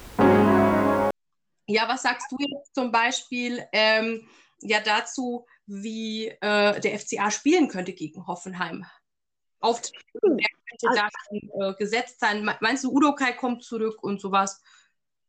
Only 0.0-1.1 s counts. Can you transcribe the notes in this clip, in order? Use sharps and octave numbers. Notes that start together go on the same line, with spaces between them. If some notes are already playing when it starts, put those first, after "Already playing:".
G#2 F#3 C#4 G#4
F#4
G#4
E4
F#4
E4
D#4
C#4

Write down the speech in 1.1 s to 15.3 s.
ja, was sagst du jetzt zum Beispiel ähm, ja dazu, wie äh, der FCA spielen könnte gegen Hoffenheim? Auftritt, hm. könnte da äh, gesetzt sein. Meinst du, Udo Kai kommt zurück und sowas?